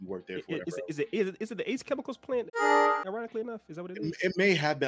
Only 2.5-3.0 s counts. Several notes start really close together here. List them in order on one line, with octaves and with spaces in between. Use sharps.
A#4 G#4 D4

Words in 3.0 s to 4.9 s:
Ironically enough, is that what it is? It, it may have been.